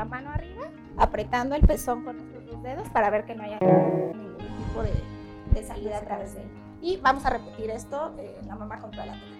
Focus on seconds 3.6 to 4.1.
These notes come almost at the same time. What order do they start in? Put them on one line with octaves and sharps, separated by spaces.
F#3 D#3 E3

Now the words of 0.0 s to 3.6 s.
la mano arriba, apretando el pezón con nuestros dos dedos para ver que no haya